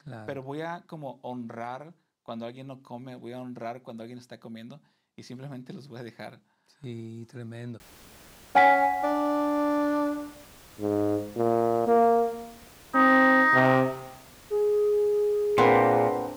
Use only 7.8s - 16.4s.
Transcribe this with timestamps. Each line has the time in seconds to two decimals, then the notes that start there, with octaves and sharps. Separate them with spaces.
8.55 C#4 F#5 G#5 B6
9.04 D4
10.80 G#2
11.36 A#2
11.87 A#3
12.95 C4 D#4
13.53 C3
14.50 G#4
15.58 A#2 C4 D4 A#4 B4 F#5 C6